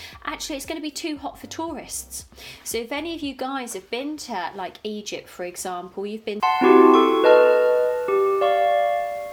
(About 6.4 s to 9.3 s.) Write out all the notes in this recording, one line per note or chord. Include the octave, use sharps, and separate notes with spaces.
F#5 A5 C6
C4 E4 F#4 G4
A4 C#6
B4 D#5 A5 F6
G4
D5 F5 C#6